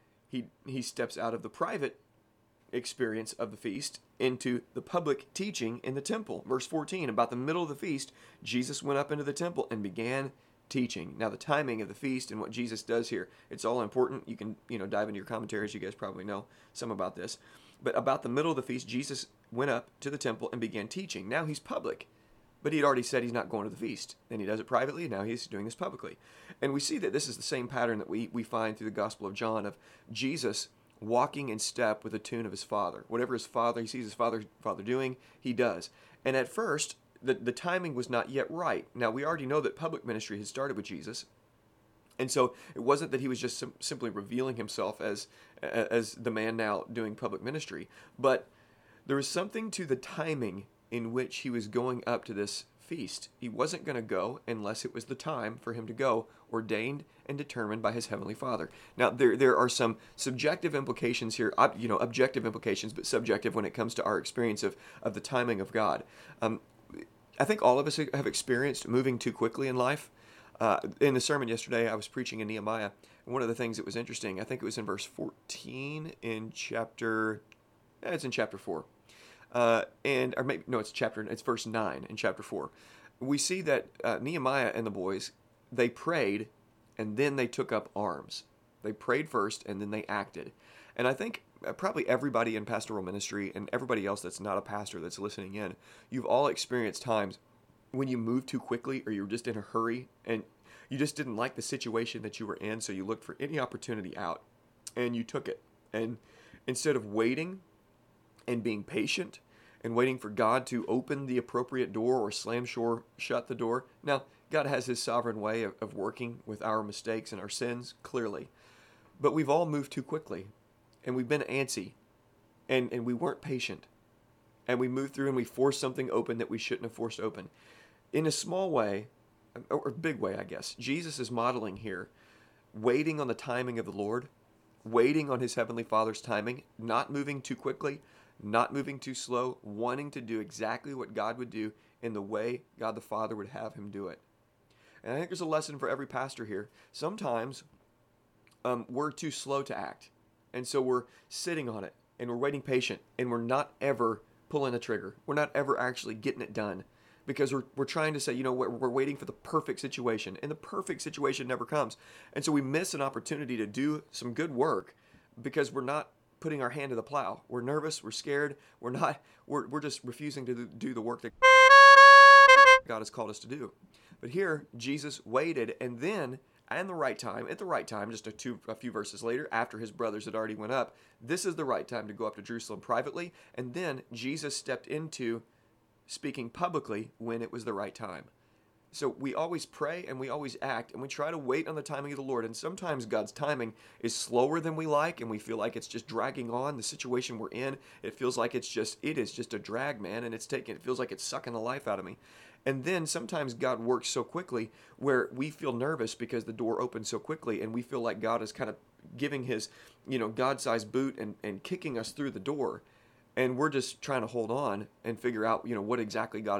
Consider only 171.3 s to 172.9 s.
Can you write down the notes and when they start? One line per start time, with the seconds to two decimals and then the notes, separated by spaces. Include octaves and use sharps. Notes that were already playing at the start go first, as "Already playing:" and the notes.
171.43 C5
171.69 C#5
171.96 C#5
172.48 C5
172.56 C#5
172.65 C5